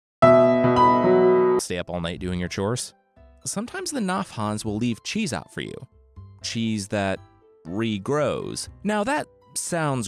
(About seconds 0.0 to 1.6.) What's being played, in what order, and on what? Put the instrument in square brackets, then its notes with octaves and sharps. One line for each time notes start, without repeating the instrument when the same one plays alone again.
[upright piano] B2 E5
B2
B5
F#3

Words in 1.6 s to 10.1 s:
stay up all night doing your chores. Sometimes the Napf-Hans will leave cheese out for you. Cheese that regrows. Now, that sounds